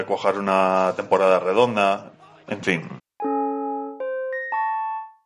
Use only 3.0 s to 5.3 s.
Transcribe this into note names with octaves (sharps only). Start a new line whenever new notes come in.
C#4 A4 G#5
C5
A#6
A5 C#6